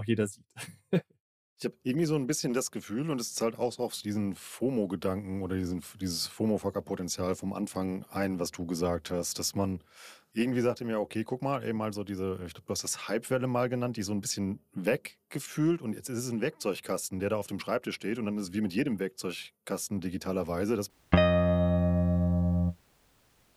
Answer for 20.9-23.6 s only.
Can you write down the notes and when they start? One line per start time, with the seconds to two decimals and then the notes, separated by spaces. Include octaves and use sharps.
21.13 F2 D#5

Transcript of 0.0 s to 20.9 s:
jeder sieht. Ich habe irgendwie so ein bisschen das Gefühl, und es zahlt auch auf diesen FOMO-Gedanken oder diesen, dieses FOMO-Fucker-Potenzial vom Anfang ein, was du gesagt hast, dass man irgendwie sagte mir, okay, guck mal, eben mal so diese, ich glaube, du hast das Hypewelle mal genannt, die so ein bisschen weggefühlt und jetzt ist es ein Werkzeugkasten, der da auf dem Schreibtisch steht und dann ist es wie mit jedem Werkzeugkasten digitalerweise, dass